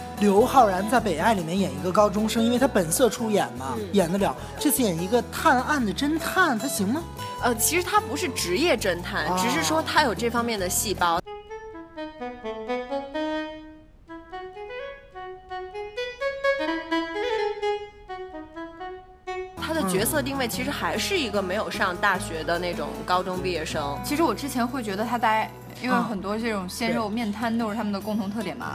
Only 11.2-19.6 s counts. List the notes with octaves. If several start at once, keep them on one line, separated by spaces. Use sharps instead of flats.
G#4
A4
E4
D#4
B3
A3
B3
C#4
D#4
E4
F#4
G#4
B4
C#5
F#4
F#4
G#4
B4
C#5
C#5
D#4
E4
E4
G#4
B4
A4
G#4
G#4
F#4
D#4
E4
F#4
F#4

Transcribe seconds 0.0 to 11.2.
刘昊然在《北爱》里面演一个高中生，因为他本色出演嘛，演得了。这次演一个探案的侦探，他行吗？呃，其实他不是职业侦探，哦只是说他有这方面的细胞。